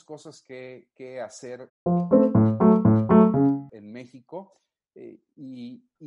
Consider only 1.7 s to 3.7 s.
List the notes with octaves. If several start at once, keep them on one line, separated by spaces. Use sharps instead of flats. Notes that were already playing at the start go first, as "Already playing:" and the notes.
F3
A3 C4
A2
F#3 A3
A2
F#3 A3
C#3